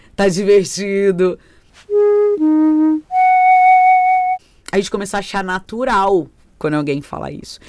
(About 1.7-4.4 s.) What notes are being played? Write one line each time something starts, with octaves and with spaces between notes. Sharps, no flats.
G#4
D#4
F#5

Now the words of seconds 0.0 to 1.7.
tá divertido.